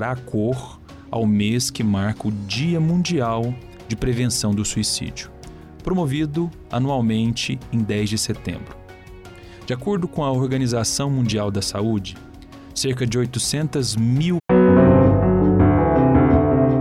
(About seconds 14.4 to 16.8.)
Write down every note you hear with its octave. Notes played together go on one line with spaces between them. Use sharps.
F#3 B3
F#2
C3 C4
G1
G1
F#3
D3
D2
E3
C3
D2
D2
C3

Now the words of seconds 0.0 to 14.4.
a cor ao mês que marca o Dia Mundial de Prevenção do Suicídio, promovido anualmente em 10 de setembro. De acordo com a Organização Mundial da Saúde, cerca de 800 mil